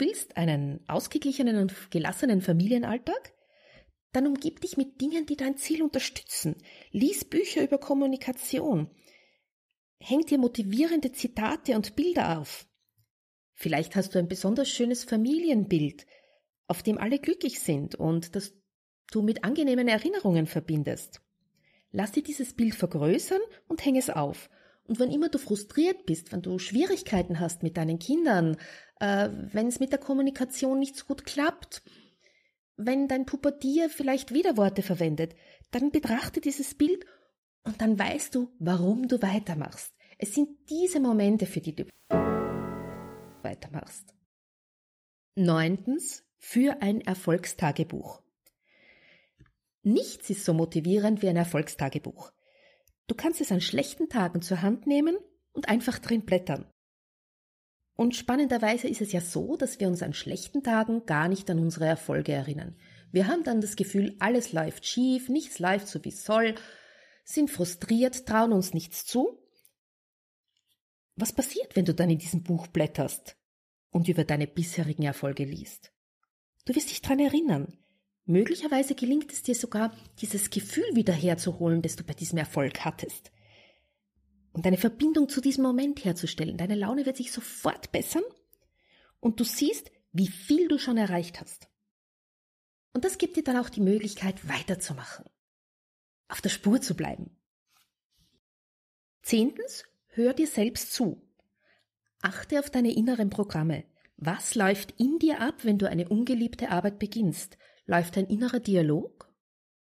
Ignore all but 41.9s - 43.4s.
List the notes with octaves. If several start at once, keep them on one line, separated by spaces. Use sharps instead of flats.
F1 A3 C#4 F#4 G#4 E5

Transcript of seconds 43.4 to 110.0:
weitermachst. Neuntens, für ein Erfolgstagebuch. Nichts ist so motivierend wie ein Erfolgstagebuch. Du kannst es an schlechten Tagen zur Hand nehmen und einfach drin blättern. Und spannenderweise ist es ja so, dass wir uns an schlechten Tagen gar nicht an unsere Erfolge erinnern. Wir haben dann das Gefühl, alles läuft schief, nichts läuft so wie es soll, sind frustriert, trauen uns nichts zu. Was passiert, wenn du dann in diesem Buch blätterst und über deine bisherigen Erfolge liest? Du wirst dich dran erinnern. Möglicherweise gelingt es dir sogar, dieses Gefühl wiederherzuholen, das du bei diesem Erfolg hattest. Und eine Verbindung zu diesem Moment herzustellen. Deine Laune wird sich sofort bessern und du siehst, wie viel du schon erreicht hast. Und das gibt dir dann auch die Möglichkeit, weiterzumachen auf der Spur zu bleiben. Zehntens, hör dir selbst zu. Achte auf deine inneren Programme. Was läuft in dir ab, wenn du eine ungeliebte Arbeit beginnst? Läuft ein innerer Dialog?